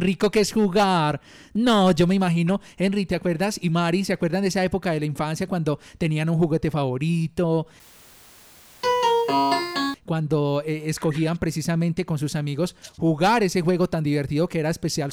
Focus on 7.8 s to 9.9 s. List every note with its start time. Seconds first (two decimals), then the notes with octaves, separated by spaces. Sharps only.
8.84 B4
9.03 A#4
9.29 C#3
9.52 F4
9.76 C#4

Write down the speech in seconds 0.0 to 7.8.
rico que es jugar. No, yo me imagino, Henry, ¿te acuerdas? Y Mari, ¿se acuerdan de esa época de la infancia cuando tenían un juguete favorito?